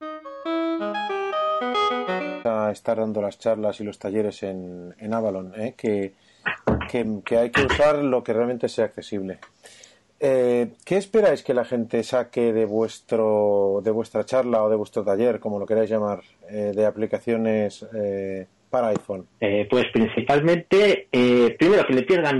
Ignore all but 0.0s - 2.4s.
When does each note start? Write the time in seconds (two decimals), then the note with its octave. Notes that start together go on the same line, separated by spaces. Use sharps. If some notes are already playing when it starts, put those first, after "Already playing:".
0.02 D#4
0.25 C#5
0.45 E4
0.80 G#3
0.94 G#5
1.09 G4
1.32 D#5
1.61 B3
1.74 G#4
1.90 B3
2.08 F#3
2.20 D4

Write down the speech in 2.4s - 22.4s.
a estar dando las charlas y los talleres en, Avalon, ¿eh? que, que, hay que usar lo que realmente sea accesible. Eh, ¿Qué esperáis que la gente saque de vuestro de vuestra charla o de vuestro taller, como lo queráis llamar, eh, de aplicaciones para iPhone? Eh, pues principalmente, eh, primero que le pierdan